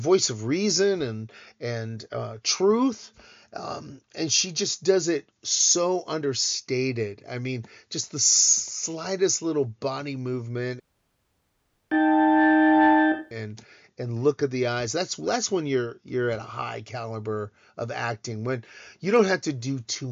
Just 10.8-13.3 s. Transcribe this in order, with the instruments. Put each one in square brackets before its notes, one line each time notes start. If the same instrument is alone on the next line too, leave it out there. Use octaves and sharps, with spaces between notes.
[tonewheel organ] D#4 G5 A5